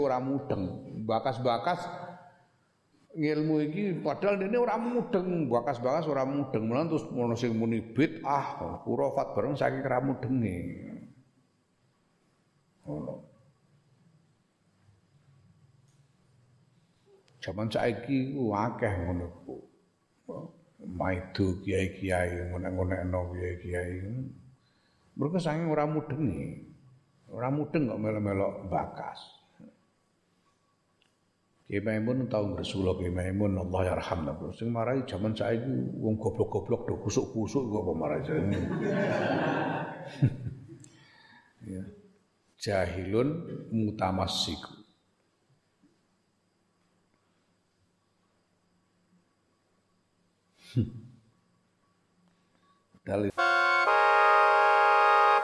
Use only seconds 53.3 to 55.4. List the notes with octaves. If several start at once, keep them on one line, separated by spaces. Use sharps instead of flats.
F4 C5 C#5 F5 F#5 C#6
G#4 A#4 C5 C#5 D#5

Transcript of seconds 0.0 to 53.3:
ora mudeng. Bakas-bakas ngilmu iki padahal dene ora mudeng, bakas-bakas ora mudeng. Mulan terus ono sing muni ah kurafat bareng saking ora mudenge. Ngono. Zaman saiki ku akeh ngono ku. Maidu kiai-kiai ngono-ngono kiai-kiai. Mereka saking ora mudengi. Ora mudeng kok melok-melok bakas. Kiai Maimun tau ngresula Kiai Maimun Allah. Sing marai jaman saiki wong goblok-goblok do kusuk-kusuk kok marai. ya. jahilun mutamassiku Dali